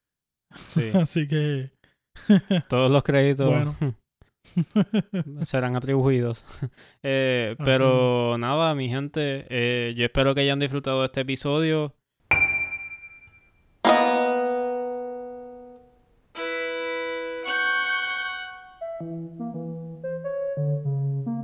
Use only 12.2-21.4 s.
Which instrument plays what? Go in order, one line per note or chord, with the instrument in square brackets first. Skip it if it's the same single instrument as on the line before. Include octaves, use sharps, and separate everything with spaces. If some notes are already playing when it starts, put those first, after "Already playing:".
[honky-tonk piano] D7
[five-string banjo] A#3 B3 D#5
[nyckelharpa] E4 B4
[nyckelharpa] F#5 [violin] C#6 G6
[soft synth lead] E5
E3
A#3
E3
C5
C#5
D3
C#3
A#3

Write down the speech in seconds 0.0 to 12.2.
Sí, Así que, todos los créditos Bueno. serán atribuidos. Eh, pero nada, mi gente, eh, yo espero que hayan disfrutado de este episodio.